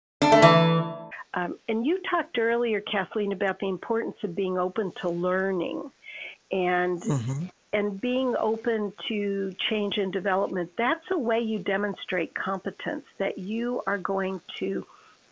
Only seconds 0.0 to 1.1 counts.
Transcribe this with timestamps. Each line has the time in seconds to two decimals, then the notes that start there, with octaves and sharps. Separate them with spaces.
0.22 D4
0.32 A3
0.42 E3